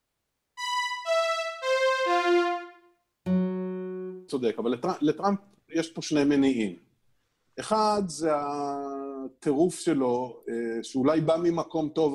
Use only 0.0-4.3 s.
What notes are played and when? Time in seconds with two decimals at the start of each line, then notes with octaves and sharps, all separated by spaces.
0.57 B5
1.05 E5
1.62 C5
2.06 F4
3.26 F#3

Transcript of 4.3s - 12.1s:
צודק, אבל לטראמפ, לטראמפ יש פה שני מניעים. אחד זה הטירוף שלו, אה, שאולי בא ממקום טוב,